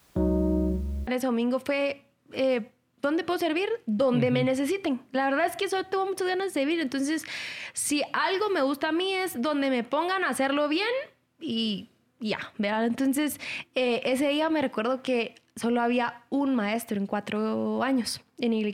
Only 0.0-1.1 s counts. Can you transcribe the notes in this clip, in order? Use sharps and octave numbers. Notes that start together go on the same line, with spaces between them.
C#2 F#3 D#4